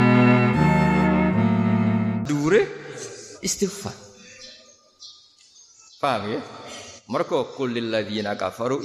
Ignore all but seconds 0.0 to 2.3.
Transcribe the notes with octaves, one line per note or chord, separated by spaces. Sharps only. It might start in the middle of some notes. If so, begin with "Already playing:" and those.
Already playing: B2 G#3 B3
D#2 D#3 F#3 A5
A2 F#3 A#3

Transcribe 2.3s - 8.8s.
dhuwure istighfar. Paham ya? Mergo kulil ladzina kafaru